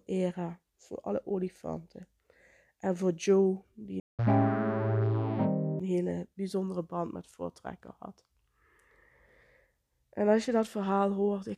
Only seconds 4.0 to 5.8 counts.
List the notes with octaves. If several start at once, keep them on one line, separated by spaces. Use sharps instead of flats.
A#2
A2 G#3 C#4 E4 G4
D#3 G3 C4 D#4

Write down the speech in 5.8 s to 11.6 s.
een hele bijzondere band met voortrekker had. En als je dat verhaal hoort, ik